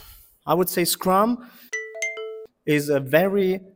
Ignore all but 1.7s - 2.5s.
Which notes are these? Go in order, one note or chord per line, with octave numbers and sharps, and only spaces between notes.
A4 B6
E5
C7
A4